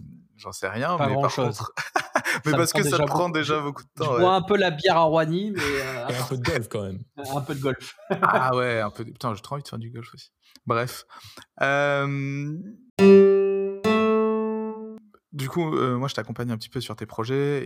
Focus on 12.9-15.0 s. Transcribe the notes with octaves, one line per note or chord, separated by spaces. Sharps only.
G3
A3